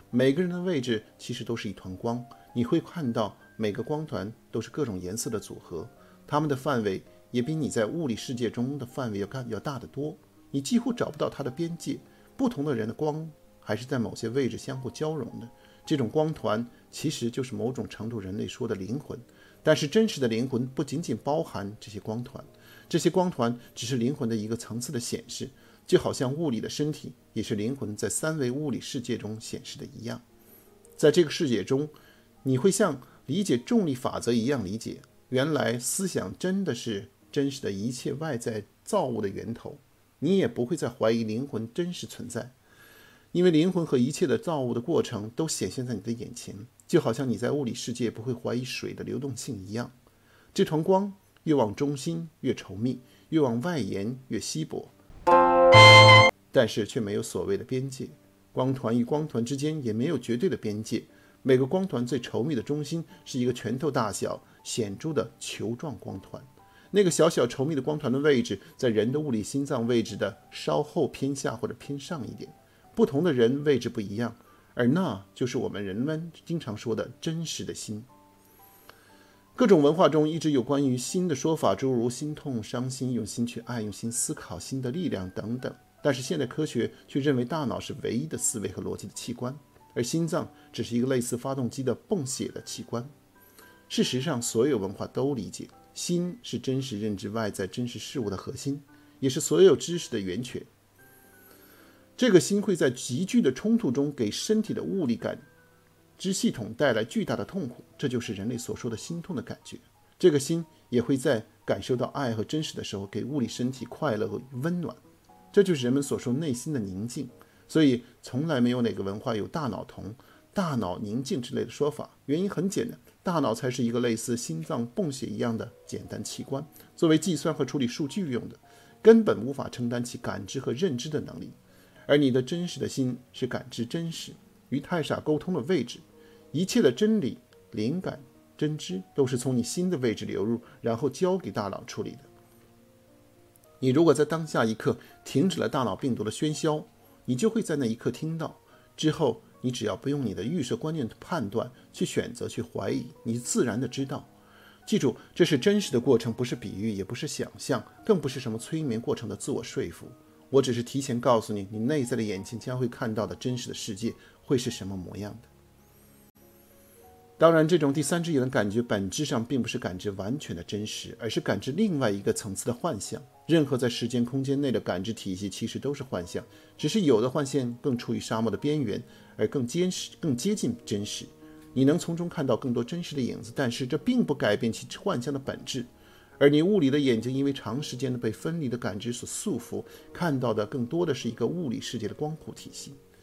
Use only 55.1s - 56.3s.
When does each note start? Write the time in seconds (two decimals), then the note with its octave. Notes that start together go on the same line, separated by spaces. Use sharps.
55.27 F3 C4
55.74 A2 A3 C6